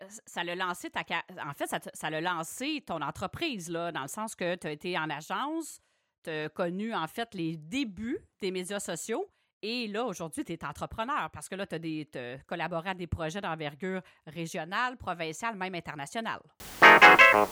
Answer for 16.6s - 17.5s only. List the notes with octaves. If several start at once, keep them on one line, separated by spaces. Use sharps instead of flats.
F3 A3 D#4 G#4 A#4
E3 F#3 C#4 F#4 G#4 C5
C5 C#5 E5
G#2